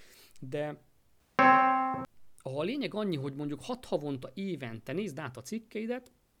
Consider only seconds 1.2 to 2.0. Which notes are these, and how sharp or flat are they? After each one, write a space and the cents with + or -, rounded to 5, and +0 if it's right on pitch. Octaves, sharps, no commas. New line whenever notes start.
C4 +0 C#5 +0